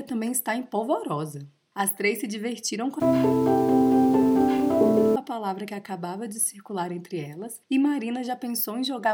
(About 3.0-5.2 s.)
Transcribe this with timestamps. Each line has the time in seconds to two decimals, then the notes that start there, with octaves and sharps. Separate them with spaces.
3.01 C3 E4 E5
3.23 E4 A4 A5
3.46 E4 G4 G5
3.68 C4 G4 G5
3.91 C4 G4 G5
4.13 C4 A4 A5
4.36 D4 G4 G5
4.60 D4
4.70 E4 E5
4.81 A3
4.97 A4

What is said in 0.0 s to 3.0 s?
também está em polvorosa. As três se divertiram com